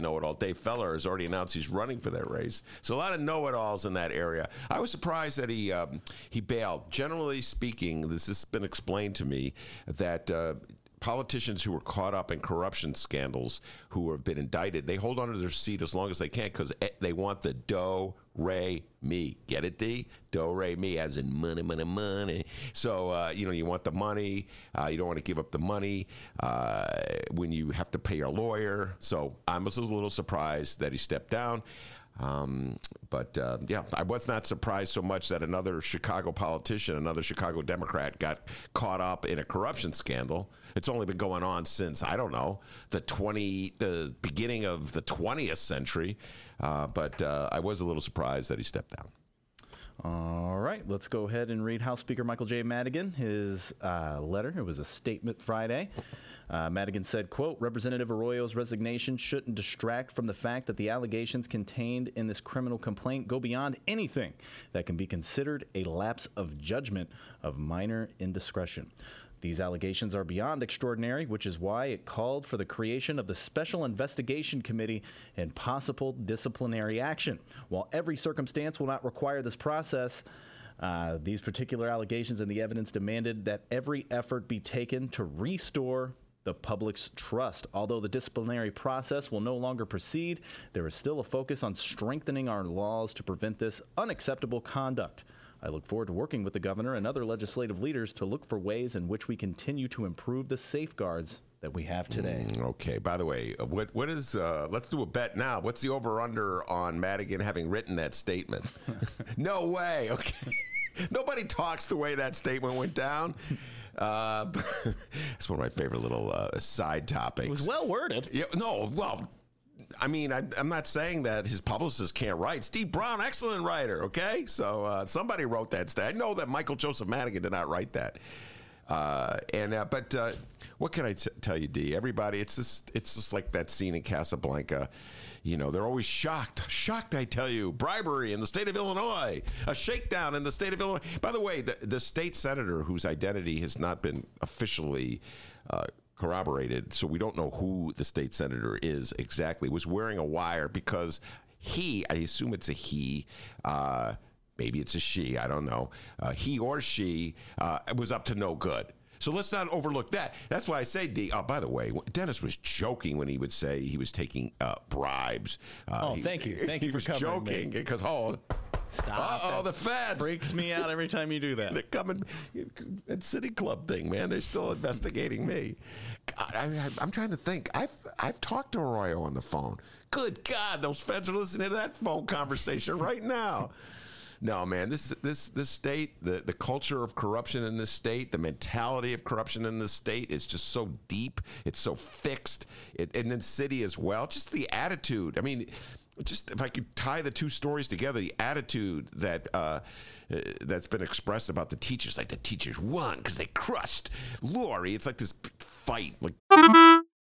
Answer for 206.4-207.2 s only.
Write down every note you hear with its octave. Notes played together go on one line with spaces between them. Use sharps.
G4
D#4
E4
A3
E4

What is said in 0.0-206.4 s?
know it all, Dave Feller, has already announced he's running for that race. So a lot of know it alls in that area. I was surprised that he, um, he bailed. Generally speaking, this has been explained explained to me that uh, politicians who were caught up in corruption scandals who have been indicted, they hold on to their seat as long as they can because they want the do, re, me. Get it, D? Do, re, me, as in money, money, money. So, uh, you know, you want the money. Uh, you don't want to give up the money uh, when you have to pay your lawyer. So I was a little surprised that he stepped down. Um, but uh, yeah, I was not surprised so much that another Chicago politician, another Chicago Democrat, got caught up in a corruption scandal. It's only been going on since I don't know the twenty, the beginning of the twentieth century. Uh, but uh, I was a little surprised that he stepped down. All right, let's go ahead and read House Speaker Michael J. Madigan his uh, letter. It was a statement Friday. Uh, Madigan said, quote, Representative Arroyo's resignation shouldn't distract from the fact that the allegations contained in this criminal complaint go beyond anything that can be considered a lapse of judgment of minor indiscretion. These allegations are beyond extraordinary, which is why it called for the creation of the Special Investigation Committee and possible disciplinary action. While every circumstance will not require this process, uh, these particular allegations and the evidence demanded that every effort be taken to restore the public's trust. Although the disciplinary process will no longer proceed, there is still a focus on strengthening our laws to prevent this unacceptable conduct. I look forward to working with the governor and other legislative leaders to look for ways in which we continue to improve the safeguards that we have today. Mm, okay. By the way, uh, what what is? Uh, let's do a bet now. What's the over under on Madigan having written that statement? no way. Okay. Nobody talks the way that statement went down. Uh, it's one of my favorite little uh, side topics. It was well worded. Yeah. No. Well, I mean, I, am not saying that his publicist can't write. Steve Brown, excellent writer. Okay, so uh, somebody wrote that. Stat. I know that Michael Joseph Madigan did not write that. Uh, and uh, but uh, what can I t- tell you, D? Everybody, it's just it's just like that scene in Casablanca. You know, they're always shocked. Shocked, I tell you. Bribery in the state of Illinois. A shakedown in the state of Illinois. By the way, the, the state senator whose identity has not been officially uh, corroborated, so we don't know who the state senator is exactly, was wearing a wire because he, I assume it's a he, uh, maybe it's a she, I don't know, uh, he or she uh, was up to no good. So let's not overlook that. That's why I say, D. Oh, by the way, Dennis was joking when he would say he was taking uh, bribes. Uh, oh, he, thank you. Thank you for was joking because oh, Stop. Oh, the feds. Freaks me out every time you do that. They're coming. That City Club thing, man. They're still investigating me. God, I, am trying to think. I've I've talked to Arroyo on the phone. Good God, those feds are listening to that phone conversation right now. No, man, this this this state, the the culture of corruption in this state, the mentality of corruption in this state is just so deep. It's so fixed, it, and then city as well. Just the attitude. I mean, just if I could tie the two stories together, the attitude that uh, uh, that's been expressed about the teachers, like the teachers won because they crushed Lori. It's like this fight, like